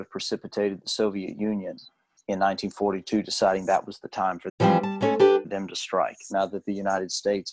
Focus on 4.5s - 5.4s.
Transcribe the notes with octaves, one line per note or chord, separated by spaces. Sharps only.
E3 F3 G3 G#3 C4
A5
G#3 A3 C#4 A4
D4 G4 B4